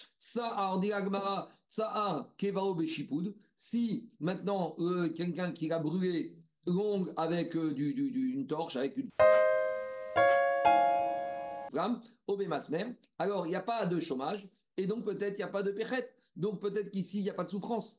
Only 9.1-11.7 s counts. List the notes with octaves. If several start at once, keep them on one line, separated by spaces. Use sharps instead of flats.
C5 D#5
C#5 F5
F5 G#5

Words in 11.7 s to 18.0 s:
flamme, au bémasmer, alors il n'y a pas de chômage, et donc peut-être il n'y a pas de péchette. Donc peut-être qu'ici, il n'y a pas de souffrance.